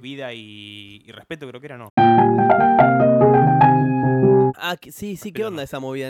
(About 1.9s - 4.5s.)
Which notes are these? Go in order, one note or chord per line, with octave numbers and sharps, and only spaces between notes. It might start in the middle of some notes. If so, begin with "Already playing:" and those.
A#2 G5
G3 G#5
G3 G5
F5
A#3 G5
C3 F5
A#3 D#5
C3 G#4
G5
D#3
G5
C3 G#5
C3
C3
G3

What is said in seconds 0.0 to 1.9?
Vida y, y Respeto, creo que era, no.